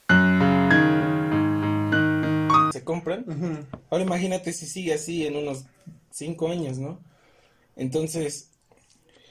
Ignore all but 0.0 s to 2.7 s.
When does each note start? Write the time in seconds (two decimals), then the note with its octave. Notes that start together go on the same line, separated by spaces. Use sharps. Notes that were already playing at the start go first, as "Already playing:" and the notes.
0.09 F#2 F#6
0.40 C#3
0.71 D#3 G#6
1.01 D#3
1.31 G#2
1.62 G#2
1.92 D#3 F#6
2.23 D#3
2.50 C#6
2.54 D#6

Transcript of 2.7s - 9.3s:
se compran, ahora imagínate si sigue así en unos cinco años, ¿no? Entonces,